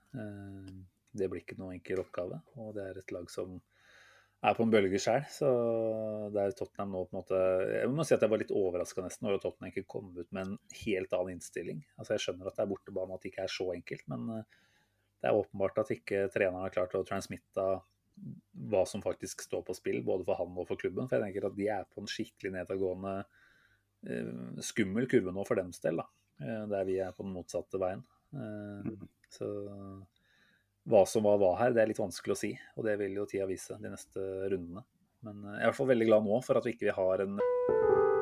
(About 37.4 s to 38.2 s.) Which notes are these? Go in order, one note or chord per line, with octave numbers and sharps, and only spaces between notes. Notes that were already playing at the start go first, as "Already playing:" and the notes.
Already playing: B4
A4
G#4
G4
G#4